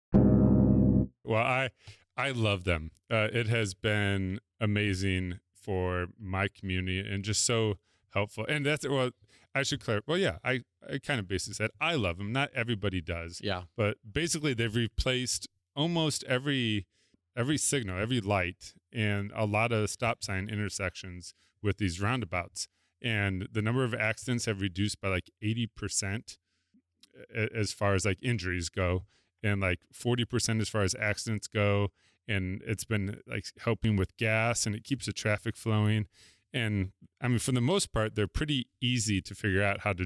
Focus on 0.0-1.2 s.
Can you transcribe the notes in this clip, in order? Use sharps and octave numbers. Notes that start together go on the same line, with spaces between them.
C2 G#2 B2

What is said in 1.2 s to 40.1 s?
Well, I I love them. Uh, it has been amazing for my community and just so helpful. And that's well, I should clarify. Well, yeah, I I kind of basically said I love them. Not everybody does. Yeah. But basically, they've replaced almost every every signal, every light, and a lot of stop sign intersections with these roundabouts and the number of accidents have reduced by like 80% as far as like injuries go and like 40% as far as accidents go and it's been like helping with gas and it keeps the traffic flowing and i mean for the most part they're pretty easy to figure out how to